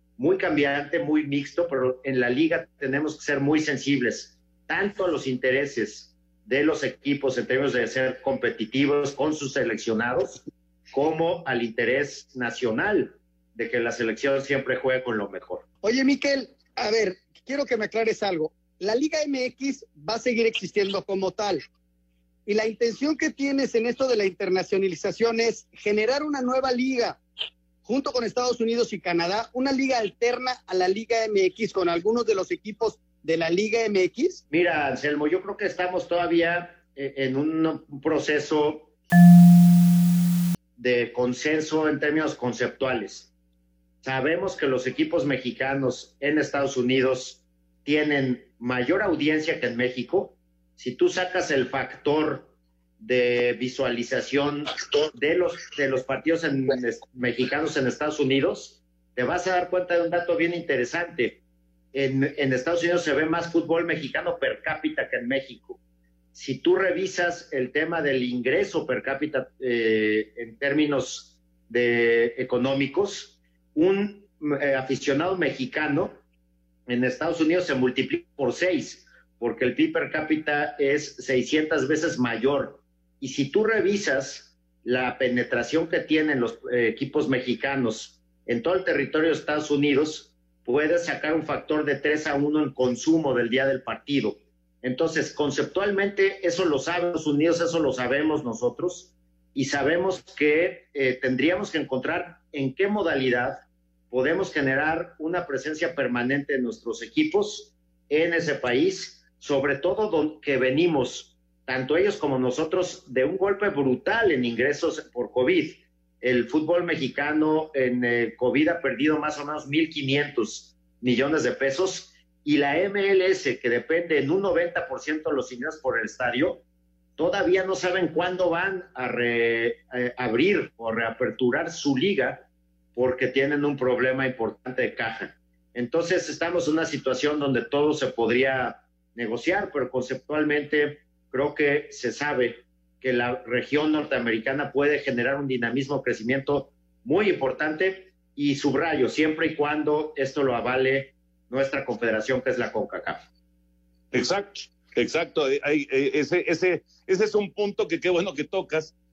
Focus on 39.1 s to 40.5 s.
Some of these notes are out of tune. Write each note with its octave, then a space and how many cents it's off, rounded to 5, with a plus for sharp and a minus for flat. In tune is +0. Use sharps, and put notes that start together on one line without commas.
F3 +0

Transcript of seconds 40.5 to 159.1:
de consenso en términos conceptuales. Sabemos que los equipos mexicanos en Estados Unidos tienen mayor audiencia que en México. Si tú sacas el factor de visualización de los, de los partidos mexicanos en Estados Unidos, te vas a dar cuenta de un dato bien interesante. En, en, Estados Unidos se ve más fútbol mexicano per cápita que en México. Si tú revisas el tema del ingreso per cápita eh, en términos de económicos, un eh, aficionado mexicano en Estados Unidos se multiplica por seis, porque el PIB per cápita es 600 veces mayor y si tú revisas la penetración que tienen los eh, equipos mexicanos en todo el territorio de Estados Unidos, puedes sacar un factor de 3 a 1 en consumo del día del partido. Entonces, conceptualmente, eso lo saben Estados Unidos, eso lo sabemos nosotros, y sabemos que eh, tendríamos que encontrar en qué modalidad podemos generar una presencia permanente de nuestros equipos en ese país, sobre todo que venimos tanto ellos como nosotros, de un golpe brutal en ingresos por COVID. El fútbol mexicano en eh, COVID ha perdido más o menos 1.500 millones de pesos y la MLS, que depende en un 90% de los ingresos por el estadio, todavía no saben cuándo van a reabrir eh, o reaperturar su liga porque tienen un problema importante de caja. Entonces estamos en una situación donde todo se podría negociar, pero conceptualmente creo que se sabe que la región norteamericana puede generar un dinamismo, crecimiento muy importante y subrayo, siempre y cuando esto lo avale nuestra confederación, que es la CONCACAF. Exacto, exacto. Ese, es un punto que qué bueno que tocas,